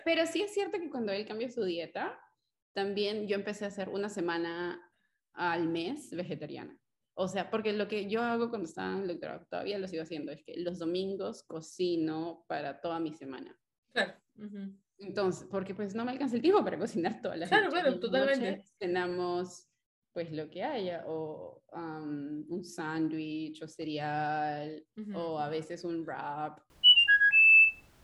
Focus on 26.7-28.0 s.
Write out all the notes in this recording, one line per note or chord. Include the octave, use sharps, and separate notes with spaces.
F#7
F7
G#6
G#6
E7